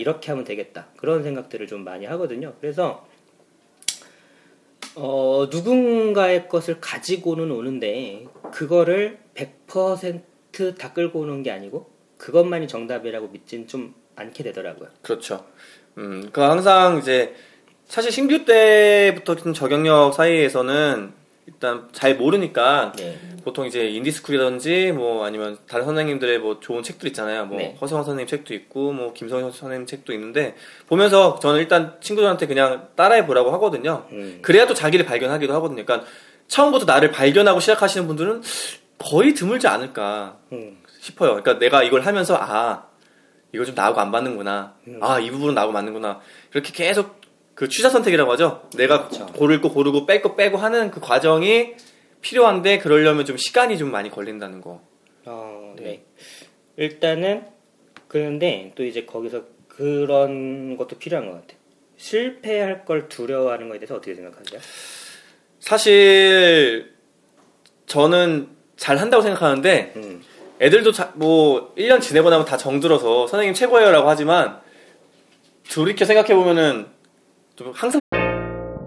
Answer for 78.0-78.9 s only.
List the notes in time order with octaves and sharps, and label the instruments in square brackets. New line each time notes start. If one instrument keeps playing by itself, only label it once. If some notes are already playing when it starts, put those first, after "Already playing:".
[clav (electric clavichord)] A#1 F3 D#4 C#5 D#5 A5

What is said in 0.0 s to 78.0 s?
이렇게 하면 되겠다 그런 생각들을 좀 많이 하거든요 그래서 어 누군가의 것을 가지고는 오는데 그거를 100%다 끌고 오는 게 아니고 그것만이 정답이라고 믿진 좀 않게 되더라고요 그렇죠. 음, 그 항상 이제 사실 신규 때부터 좀 저경력 사이에서는 일단 잘 모르니까 네. 보통 이제 인디스쿨이라든지 뭐 아니면 다른 선생님들의 뭐 좋은 책들 있잖아요. 뭐 네. 허성원 선생님 책도 있고 뭐 김성현 선생님 책도 있는데 보면서 저는 일단 친구들한테 그냥 따라해 보라고 하거든요. 음. 그래야 또 자기를 발견하기도 하거든요. 그러니까 처음부터 나를 발견하고 시작하시는 분들은 거의 드물지 않을까 음. 싶어요. 그러니까 내가 이걸 하면서 아 이거 좀 나하고 안 맞는구나. 음. 아이 부분은 나하고 맞는구나. 이렇게 계속 그 취사 선택이라고 하죠. 내가 그렇죠. 고를 거 고르고 뺄거 빼고 하는 그 과정이 필요한데 그러려면 좀 시간이 좀 많이 걸린다는 거. 어, 네. 일단은 그런데 또 이제 거기서 그런 것도 필요한 것 같아요. 실패할 걸 두려워하는 거에 대해서 어떻게 생각하세요? 사실 저는 잘 한다고 생각하는데 음. 애들도 자- 뭐 1년 지내고 나면 다 정들어서 선생님 최고예요라고 하지만 돌이켜 생각해 보면은 좀 항상